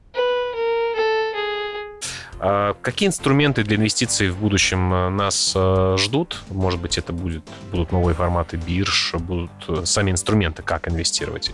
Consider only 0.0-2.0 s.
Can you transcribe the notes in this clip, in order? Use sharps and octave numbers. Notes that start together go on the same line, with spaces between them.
B4
A#4
A4
G#4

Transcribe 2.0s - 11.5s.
А какие инструменты для инвестиций в будущем э, нас э, ждут? Может быть, это будет, будут новые форматы бирж, будут э, сами инструменты, как инвестировать.